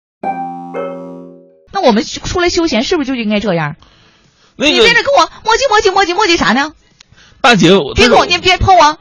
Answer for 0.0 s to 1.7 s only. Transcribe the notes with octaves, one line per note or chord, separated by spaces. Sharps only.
F2 G5
G4 A#4 C#5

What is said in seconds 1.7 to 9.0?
那我们出来休闲是不是就应该这样？那个你在这跟我磨叽磨叽磨叽磨叽啥呢？大姐，我别跟我，你别碰我！